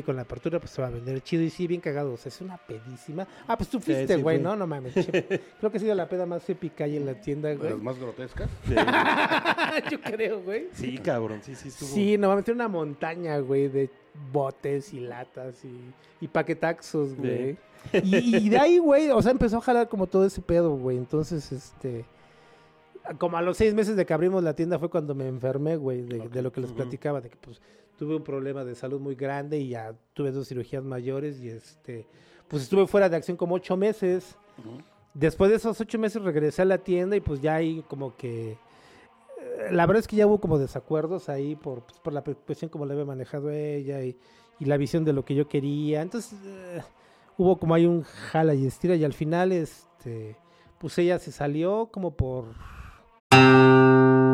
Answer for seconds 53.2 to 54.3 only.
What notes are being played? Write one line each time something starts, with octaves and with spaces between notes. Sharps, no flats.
C3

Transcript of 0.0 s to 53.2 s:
y con la apertura, pues se va a vender chido. Y sí, bien cagado. O sea, es una pedísima. Ah, pues tú fuiste, sí, güey. ¿no? No mames. Creo que ha sido la peda más épica ahí en la tienda, güey. las más grotescas. Yo creo, güey. Sí, cabrón, sí, sí estuvo. Sí, no mames, tiene una montaña, güey, de botes y latas y, y paquetaxos, güey. Y, y de ahí, güey, o sea, empezó a jalar como todo ese pedo, güey. Entonces, este... Como a los seis meses de que abrimos la tienda fue cuando me enfermé, güey, de, de lo que les platicaba, de que pues tuve un problema de salud muy grande y ya tuve dos cirugías mayores y este, pues estuve fuera de acción como ocho meses. Después de esos ocho meses regresé a la tienda y pues ya ahí como que... eh, La verdad es que ya hubo como desacuerdos ahí por, pues, por la cuestión como la había manejado ella y, y la visión de lo que yo quería. Entonces eh, hubo como ahí un jala y estira y al final este pues ella se salió como por